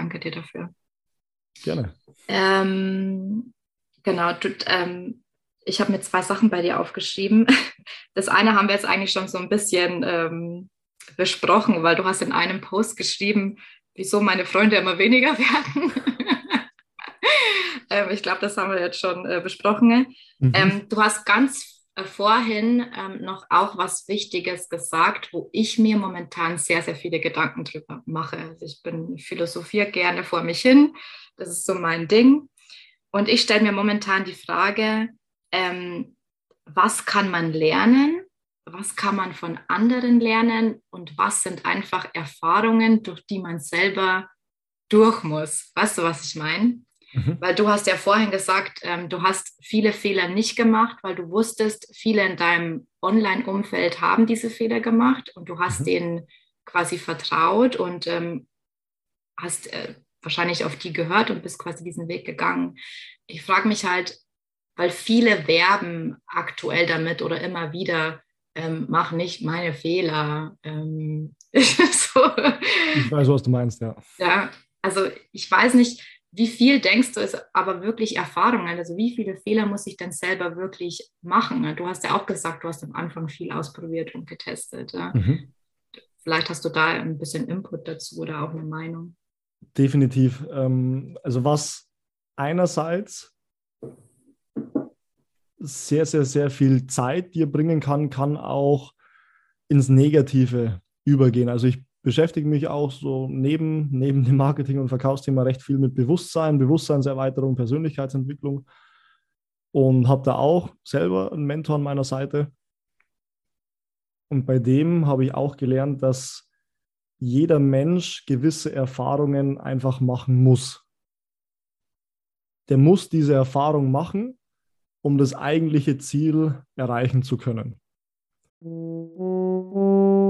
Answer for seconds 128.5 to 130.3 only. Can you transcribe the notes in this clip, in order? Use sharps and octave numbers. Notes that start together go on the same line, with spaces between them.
E3
F#3
G3